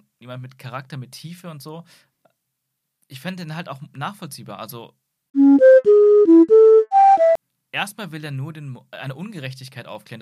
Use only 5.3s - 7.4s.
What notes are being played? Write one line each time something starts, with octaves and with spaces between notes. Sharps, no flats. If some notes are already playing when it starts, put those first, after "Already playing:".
C#4
C5
G#4
E4
A4
G5
E5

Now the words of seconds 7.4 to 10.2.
erstmal will er nur den, eine Ungerechtigkeit aufklären.